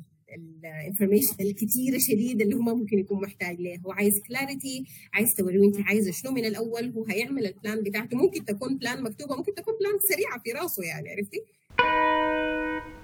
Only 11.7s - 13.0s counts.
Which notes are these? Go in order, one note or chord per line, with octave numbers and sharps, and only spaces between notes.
D#4 B4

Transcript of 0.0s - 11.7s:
ال information الكثيره شديده اللي هو ممكن يكون محتاج ليه. هو عايز clarity عايز توريه انت عايزه شنو من الأول. هو هيعمل ال plan بتاعته. ممكن تكون plan مكتوبة ممكن تكون plan سريعة في راسه يعني عرفتي؟